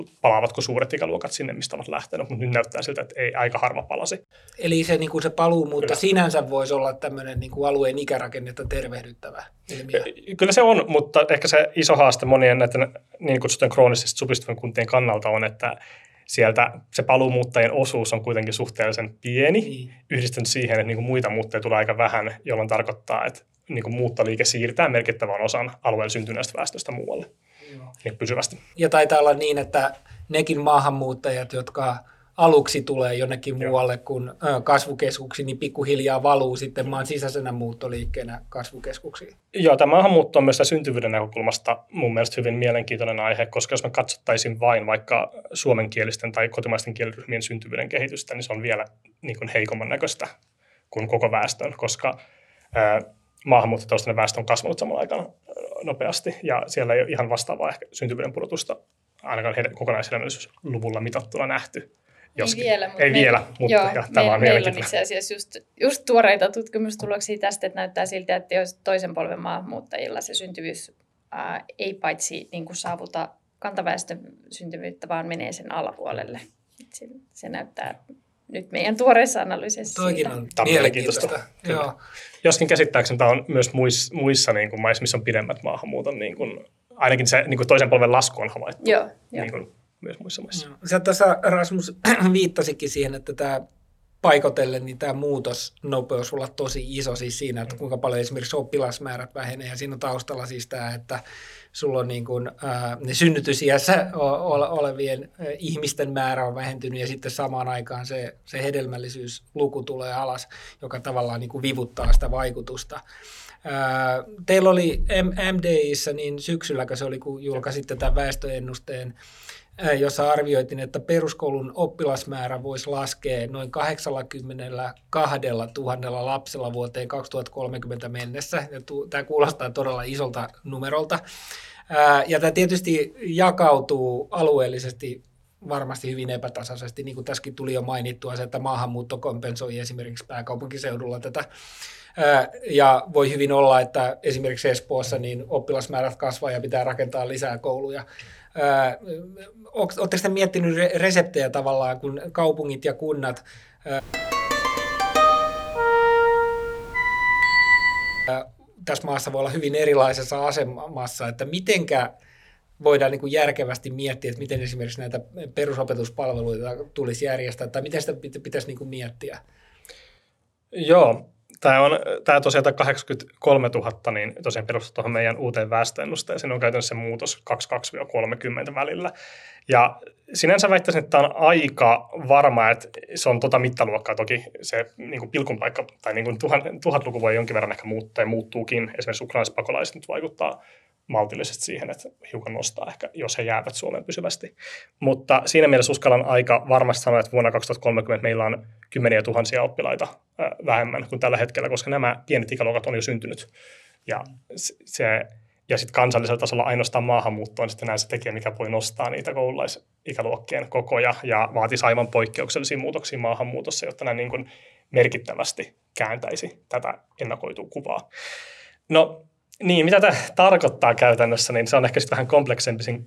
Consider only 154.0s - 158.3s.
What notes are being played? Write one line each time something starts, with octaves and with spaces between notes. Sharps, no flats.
E5
C#5
D5
C6
D5
G5
D#5
A#4
B5
B6